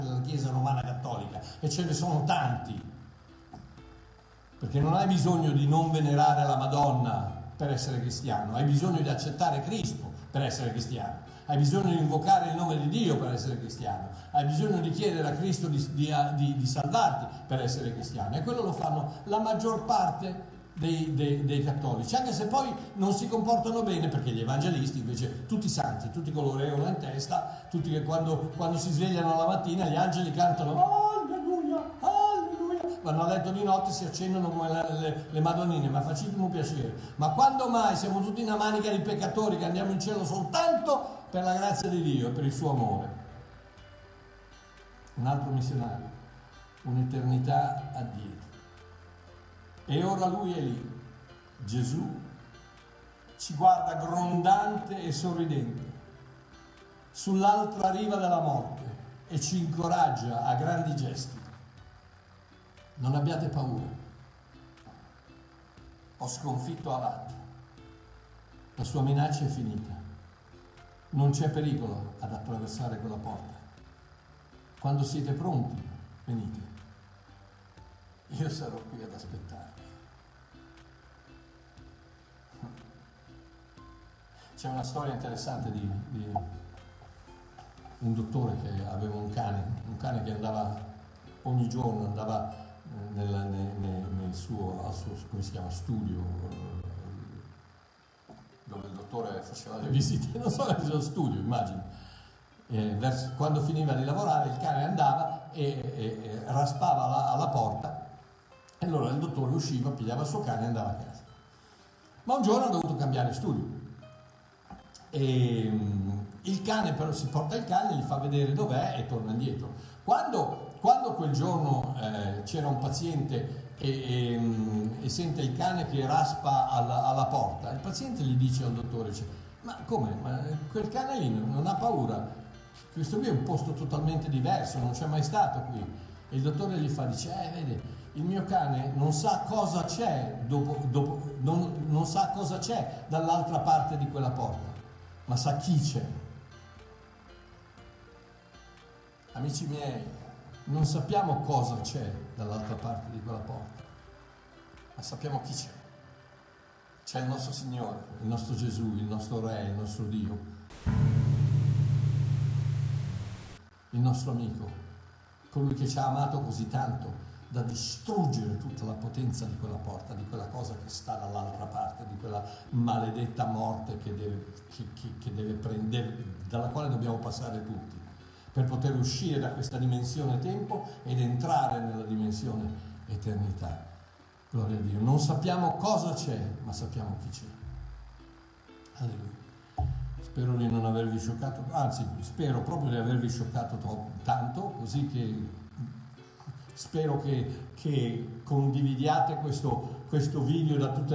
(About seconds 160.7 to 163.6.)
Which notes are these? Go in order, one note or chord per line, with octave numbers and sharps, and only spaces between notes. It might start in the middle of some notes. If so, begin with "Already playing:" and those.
F#1 A2 D3 F#3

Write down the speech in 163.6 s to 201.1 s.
il nostro amico, colui che ci ha amato così tanto da distruggere tutta la potenza di quella porta, di quella cosa che sta dall'altra parte, di quella maledetta morte che deve, che, che, che deve prendere, dalla quale dobbiamo passare tutti, per poter uscire da questa dimensione tempo ed entrare nella dimensione eternità. Gloria a Dio. Non sappiamo cosa c'è, ma sappiamo chi c'è. Alleluia. Spero di non avervi scioccato, anzi spero proprio di avervi scioccato troppo, tanto, così che spero che, che condividiate questo, questo, video da tutte